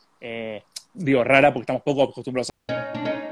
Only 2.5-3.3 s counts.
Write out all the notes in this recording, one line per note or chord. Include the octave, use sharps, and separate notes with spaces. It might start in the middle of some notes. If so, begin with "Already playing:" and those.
C#4 D#4
D4
C#4 D#4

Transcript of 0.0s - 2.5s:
Eh, digo, rara porque estamos poco acostumbrados